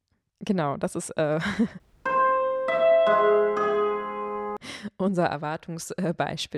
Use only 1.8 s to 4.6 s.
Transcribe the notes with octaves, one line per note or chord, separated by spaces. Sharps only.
C5
E5
G#3
G#4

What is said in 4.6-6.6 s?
unser Erwartungsbeispiel.